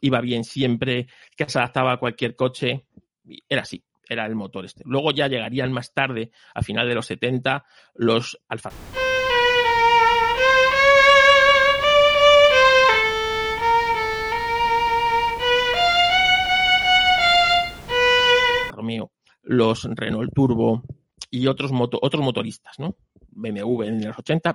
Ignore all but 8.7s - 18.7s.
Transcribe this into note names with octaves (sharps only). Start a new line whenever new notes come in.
C5
B4
A#4
C5
C#5
D5
D5
C5
A4
A#4
A4
A#4
B4
F5
F#5
F#5
F#5
F5
B4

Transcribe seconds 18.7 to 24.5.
Romeo, los Renault Turbo y otros, moto, otros motoristas, ¿no? BMW en los 80,